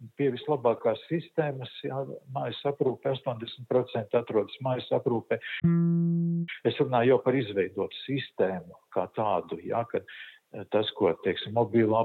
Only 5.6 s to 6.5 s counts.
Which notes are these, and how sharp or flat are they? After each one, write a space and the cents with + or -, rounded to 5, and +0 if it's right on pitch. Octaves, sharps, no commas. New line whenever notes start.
E3 +45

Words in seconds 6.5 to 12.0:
Es runāju jau par izveidotu sistēmu kā tādu, jā, kad eh, tas, ko, teiksim, mobīla